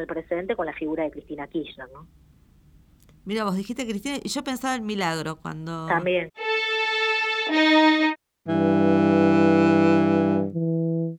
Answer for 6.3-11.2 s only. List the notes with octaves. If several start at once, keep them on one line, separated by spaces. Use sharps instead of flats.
A4
D#4
G2 E3
E3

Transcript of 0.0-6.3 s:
en el presente, con la figura de Cristina Kirchner, ¿no? Mira, vos dijiste Cristina, y yo pensaba en Milagro cuando... También,